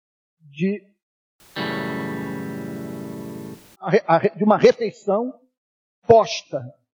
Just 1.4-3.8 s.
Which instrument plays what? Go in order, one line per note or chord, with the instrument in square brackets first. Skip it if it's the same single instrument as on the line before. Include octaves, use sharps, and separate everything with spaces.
[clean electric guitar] F#2 A2 C#3 E3 G3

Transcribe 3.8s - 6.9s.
de uma refeição posta